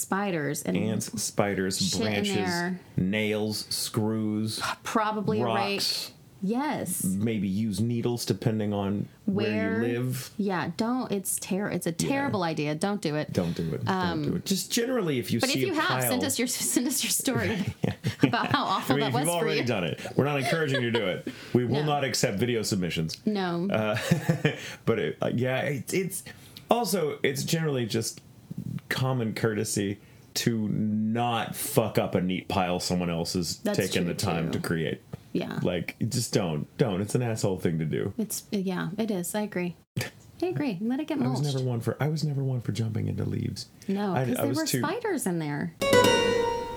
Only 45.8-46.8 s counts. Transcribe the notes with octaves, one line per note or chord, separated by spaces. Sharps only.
C#5
B4
A#4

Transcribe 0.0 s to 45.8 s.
spiders and Ants, spiders, branches, nails, screws, probably rake. Yes. Maybe use needles depending on where, Where you live. Yeah, don't. It's ter- It's a terrible idea. Don't do it. Don't do it. Don't do it. Just generally, if you Um, But if you have, pile, send us your send us your story about how awful I mean, that was you've already done it, we're not encouraging you to do it. We will No. not accept video submissions. No. Uh, but it, uh, yeah, it, it's also it's generally just common courtesy to not fuck up a neat pile someone else has That's taken the time too. to create. Yeah. Like, just don't, don't. It's an asshole thing to do. It's yeah, it is. I agree. I agree. Let it get I was never one for. I was never one for jumping into leaves. no, because there were too- spiders in there.